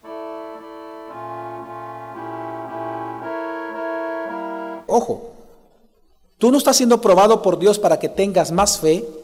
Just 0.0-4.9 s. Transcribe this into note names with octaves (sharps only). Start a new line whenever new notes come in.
A3 E4 A4 D5
A3 E4 A4 D5
A#2 A3 C#4 F4
A#2 A3 C#4 F4
A#2 A3 C#4 E4 G4
A#2 A3 C#4 E4 G4
A3 E4 A#4 C#5
A3 E4 A#4 C#5
G3 A#3 E4 A#4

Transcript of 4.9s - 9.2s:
Ojo, tú no estás siendo probado por Dios para que tengas más fe